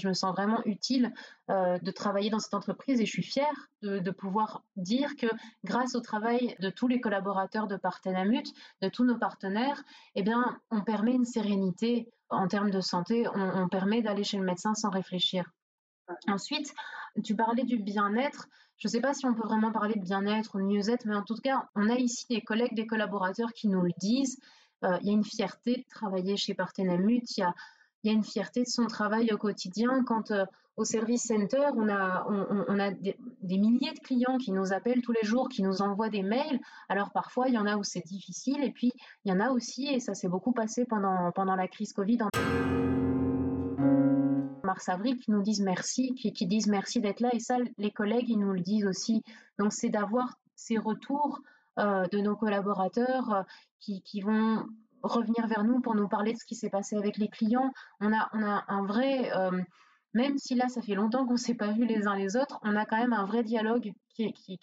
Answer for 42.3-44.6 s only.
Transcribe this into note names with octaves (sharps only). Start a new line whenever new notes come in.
F1 F#2 C3 D#3 D#6
C#3 C4 C#4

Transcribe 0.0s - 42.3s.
Je me sens vraiment utile euh, de travailler dans cette entreprise et je suis fière de, pouvoir dire que grâce au travail de tous les collaborateurs de Partenamut, de tous nos partenaires, eh bien, on permet une sérénité en termes de santé, on permet d'aller chez le médecin sans réfléchir. Ensuite, tu parlais du bien-être. Je ne sais pas si on peut vraiment parler de bien-être ou de mieux-être, mais en tout cas, on a ici des collègues, des collaborateurs qui nous le disent. Euh, il y a une fierté de travailler chez Partenamut. Il y a, une fierté de son travail au quotidien. Quand euh, au service center, on a, des, milliers de clients qui nous appellent tous les jours, qui nous envoient des mails. Alors parfois, il y en a où c'est difficile, et puis il y en a aussi, et ça s'est beaucoup passé pendant, la crise Covid en